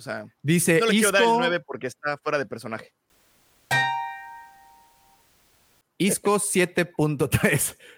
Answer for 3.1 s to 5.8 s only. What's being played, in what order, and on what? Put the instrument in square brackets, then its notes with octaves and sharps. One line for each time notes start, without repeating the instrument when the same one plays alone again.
[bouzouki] G5 A#5